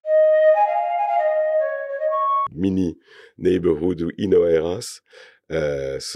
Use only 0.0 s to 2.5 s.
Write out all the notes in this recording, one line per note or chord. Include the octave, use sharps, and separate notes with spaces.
D#5
G#5
F5
G#5
F5
D#5
C#5
C#5
D#5
C#6